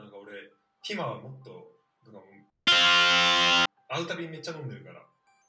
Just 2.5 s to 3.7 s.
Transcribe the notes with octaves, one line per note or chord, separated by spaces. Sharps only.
C4 F4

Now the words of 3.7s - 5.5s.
会うたびにめっちゃ飲んでるから。